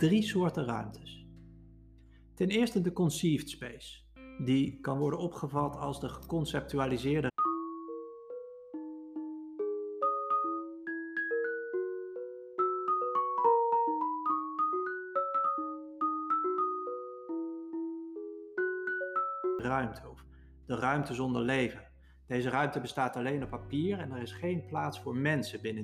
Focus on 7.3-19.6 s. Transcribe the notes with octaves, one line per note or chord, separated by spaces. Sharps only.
D#6
E4 C#6
A#4
B4
D#4
D#4
G#4
C#5 D#6
D#6
E4
E4 G#6
G#6
A#4
F#6
F#4
B4
F#4 E6
D#6
B4
C#6
B5
A#4 A#5
A#5
D#4
B5
D#6
D#4 C#6
D#6
F#4
F#6
C#5 E6
E6
D#6
D#4
D#4 D#6
E6
F#4
D#6
B4
E4
E4
G#4
F#4 F#6
F#6
C#5
E6
F#4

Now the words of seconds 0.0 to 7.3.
drie soorten ruimtes. Ten eerste de conceived space. Die kan worden opgevat als de geconceptualiseerde